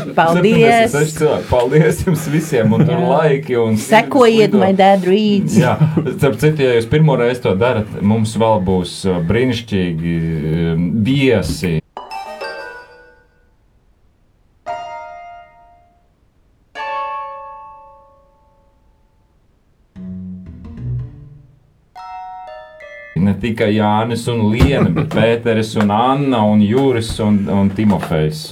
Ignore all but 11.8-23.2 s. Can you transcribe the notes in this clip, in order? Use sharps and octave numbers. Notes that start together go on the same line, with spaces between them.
B5
G5 A5
A3 D#5
E3 A#4 C#5 A5 G6
B4
D#5 F5 A#5
C#5 D5 A5 C#6
F#2
E2
A#3
B1
D3
F#5 A#5 E6
D#5
D5 B6 C7